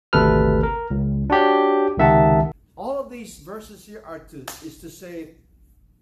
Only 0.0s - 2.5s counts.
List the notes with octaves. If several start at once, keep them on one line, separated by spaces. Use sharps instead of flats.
G#1 D2 C3 A4 B4 F6
A#4
C#2
D4 F#4 G4 C#5
C#2 C3 D#3 E5 F#5 A5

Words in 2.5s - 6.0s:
all of these verses here are to is to say,